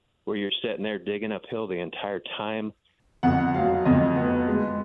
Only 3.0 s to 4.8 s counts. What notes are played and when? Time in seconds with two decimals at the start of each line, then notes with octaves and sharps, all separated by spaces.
3.23 F2 F#5
3.54 F#3 F5
3.85 F2 D#5
4.16 B3
4.47 G#3